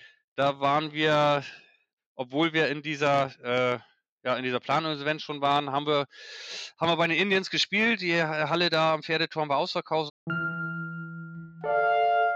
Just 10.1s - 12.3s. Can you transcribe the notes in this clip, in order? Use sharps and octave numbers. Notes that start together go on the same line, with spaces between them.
E3 F6
A4 D5 F5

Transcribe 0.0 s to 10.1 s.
Da waren wir, obwohl wir in dieser äh, ja, in dieser Planinsolvenz schon waren, haben wir, haben wir bei den Indians gespielt. Die Halle da am Pferdeturm war ausverkauft,